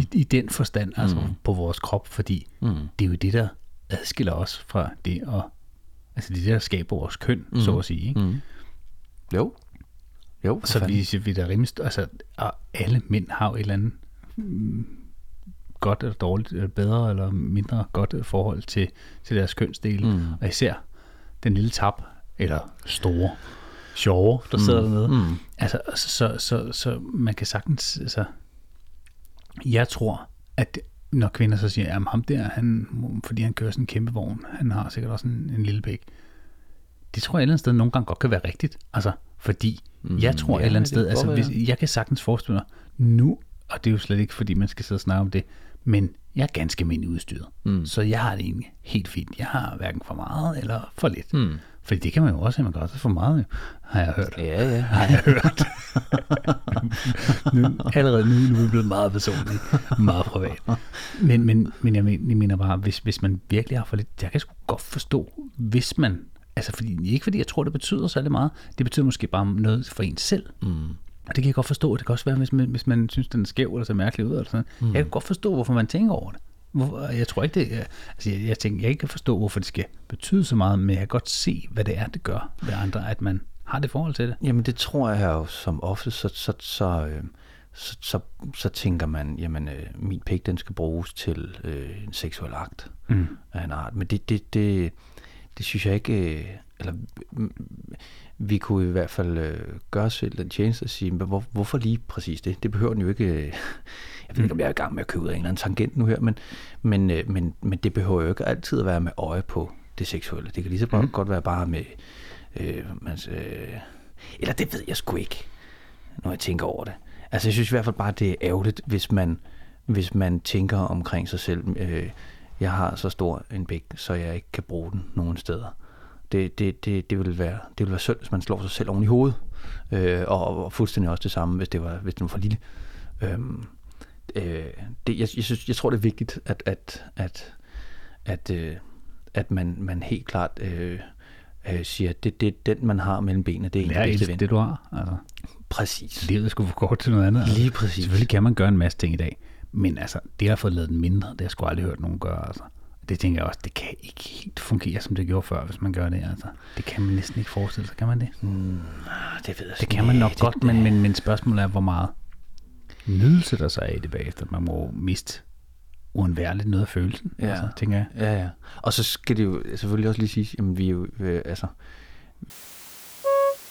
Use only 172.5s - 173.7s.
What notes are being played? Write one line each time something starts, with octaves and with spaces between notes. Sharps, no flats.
C#5